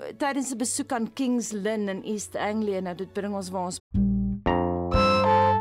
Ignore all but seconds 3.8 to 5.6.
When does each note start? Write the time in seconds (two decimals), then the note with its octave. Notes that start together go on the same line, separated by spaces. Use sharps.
3.94 A#1 G3
4.46 F2 D4 A#5
4.93 G2 C5 E6
5.27 A4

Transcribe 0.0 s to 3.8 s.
tydens 'n besoek aan Kings Lynn in East Anglia nou dit bring ons waar ons